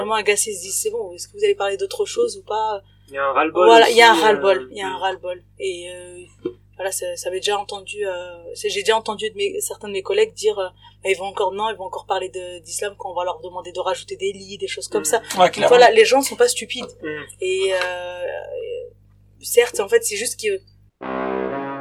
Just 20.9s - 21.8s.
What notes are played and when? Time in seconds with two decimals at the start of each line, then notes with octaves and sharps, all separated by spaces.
21.02 C2
21.49 C#3